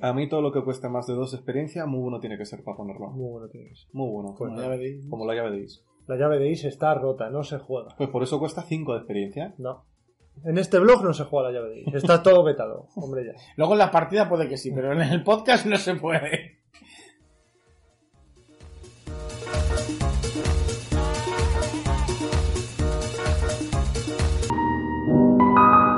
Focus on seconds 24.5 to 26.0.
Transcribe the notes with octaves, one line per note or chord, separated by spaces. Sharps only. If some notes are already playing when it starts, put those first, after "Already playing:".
Already playing: E1 D#2 A#5
B1 B2 G3
B5
D#6
D#6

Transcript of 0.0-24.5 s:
A mí todo lo que cueste más de dos de experiencia, muy bueno tiene que ser para ponerlo. Muy bueno tienes. Muy bueno. Pues Como ya veréis. Como la llave de Is. La llave de Is está rota, no se juega. Pues por eso cuesta 5 de experiencia. No. En este blog no se juega la llave de Is. Está todo vetado. Hombre, ya. Luego en la partida puede que sí, pero en el podcast no se puede.